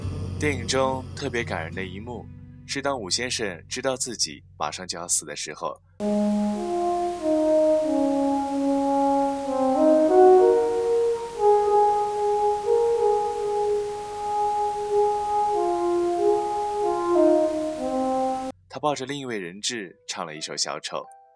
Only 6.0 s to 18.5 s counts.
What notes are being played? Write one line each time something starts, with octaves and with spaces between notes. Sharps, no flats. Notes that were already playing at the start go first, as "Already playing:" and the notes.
Already playing: G#3
F4
D#4
C#4
C#4
C4
D#4
F#4
A#4
G#4
G#4
G#4
A#4
G#4
G#4
G#4
F4
G#4
F4
D#4
C4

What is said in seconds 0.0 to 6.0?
电影中特别感人的一幕，是当武先生知道自己马上就要死的时候，